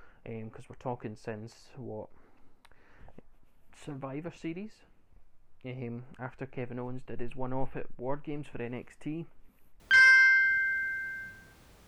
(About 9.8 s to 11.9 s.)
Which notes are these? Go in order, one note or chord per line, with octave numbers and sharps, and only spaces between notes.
G6 C7